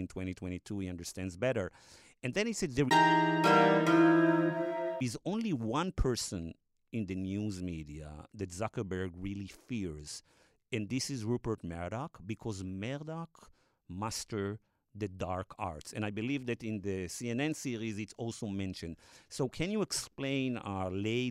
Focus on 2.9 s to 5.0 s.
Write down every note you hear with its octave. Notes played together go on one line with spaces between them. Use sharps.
E3 D#4 G4 G#4 A#5
G3 A#3 B3 D5
F3 E4
E5